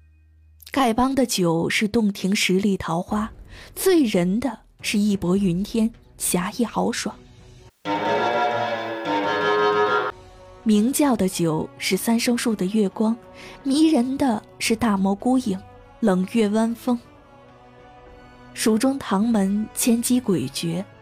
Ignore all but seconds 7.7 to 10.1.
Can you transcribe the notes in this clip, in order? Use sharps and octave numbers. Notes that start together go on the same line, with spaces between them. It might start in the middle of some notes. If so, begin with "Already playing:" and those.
G2
G#2
A2
A#2
A#2
A2
G2
G#2
G#2
G#2
G#2
B2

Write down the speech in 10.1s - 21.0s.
鸣叫的酒是三生树的月光，迷人的是大漠孤影，冷月弯风。蜀中唐门千机诡谲，